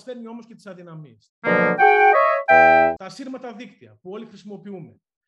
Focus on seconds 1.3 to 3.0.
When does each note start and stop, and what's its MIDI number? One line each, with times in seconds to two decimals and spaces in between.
1.45 1.71 47
1.45 1.71 50
1.45 1.71 53
1.45 1.71 54
1.45 1.71 58
1.79 2.13 66
1.79 2.13 68
1.79 2.13 78
1.79 2.13 79
2.13 2.36 73
2.13 2.36 75
2.13 2.36 76
2.49 2.88 40
2.49 2.88 76
2.49 2.88 79